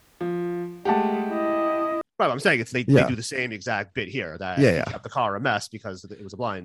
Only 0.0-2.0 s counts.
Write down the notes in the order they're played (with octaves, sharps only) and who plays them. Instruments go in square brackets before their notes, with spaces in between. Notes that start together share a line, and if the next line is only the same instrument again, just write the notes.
[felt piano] F3
[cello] G#3 A3 [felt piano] G4 F#5 A5
[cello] E4 D#5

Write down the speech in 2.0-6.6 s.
Right, I'm saying it's they, Yeah. they do the same exact bit here that Yeah, yeah. kept the car a mess because it was a blind.